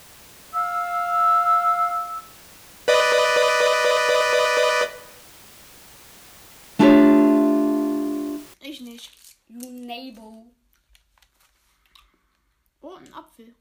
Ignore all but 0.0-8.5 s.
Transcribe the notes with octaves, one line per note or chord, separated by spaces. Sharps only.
F5 E6
B4 D5 D#5
A3 D4 F4 G4 C#5 E5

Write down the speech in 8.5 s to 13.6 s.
Ich nicht. You Nabo. Oh, ein Apfel.